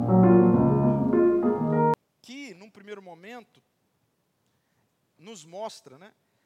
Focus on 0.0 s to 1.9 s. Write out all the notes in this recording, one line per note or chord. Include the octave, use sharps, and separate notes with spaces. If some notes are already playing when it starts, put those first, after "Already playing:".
Already playing: A#1
F#3
A#2 F4
F3
C#2
G#3
A#3
F2
G#3 F4
G#3
A#3 G#4
D#3
A#4